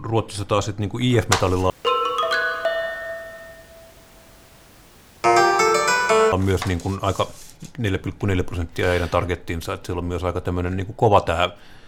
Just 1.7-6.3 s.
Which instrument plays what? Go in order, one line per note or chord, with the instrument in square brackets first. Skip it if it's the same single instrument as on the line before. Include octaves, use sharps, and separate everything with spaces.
[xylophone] A#4 B4 C6 E6 D#7
C#6
E5 D#6
D6 F#6 G#6
[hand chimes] E5
[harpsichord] A#2
G4
A4
D5
B4
A3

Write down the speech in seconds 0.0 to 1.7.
Ruotsissa taas, että niin kuin IF-metallilla